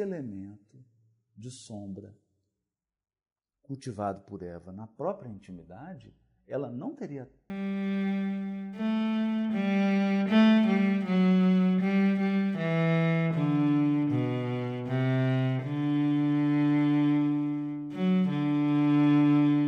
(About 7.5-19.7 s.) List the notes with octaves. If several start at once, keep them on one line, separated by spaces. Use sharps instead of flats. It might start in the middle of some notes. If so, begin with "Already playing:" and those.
Already playing: G3
A3
G3
A3
G3
F#3
G3
G3
E3
D3
B2
C3
D3
F#3
D3